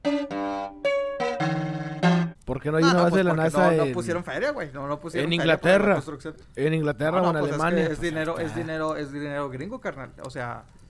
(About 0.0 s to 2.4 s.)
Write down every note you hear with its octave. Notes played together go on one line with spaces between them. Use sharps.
C#4
G2
C#5
A#3
D3
E3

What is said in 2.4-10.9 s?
¿Por qué no hay No, una no, base pues de la NASA no, en, no pusieron feria, güey. No, no pusieron en Inglaterra? En Inglaterra No, o en pues es que Alemania. Es, dinero, es dinero, es dinero gringo, carnal. O sea,